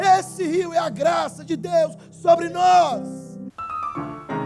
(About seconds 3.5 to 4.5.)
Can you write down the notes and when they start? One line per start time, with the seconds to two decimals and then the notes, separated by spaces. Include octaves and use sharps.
3.58 E6
3.70 D#6
3.83 D6
3.95 D2 D3 F3 C#6
4.29 C3 D#3 G#3 C#4 A#5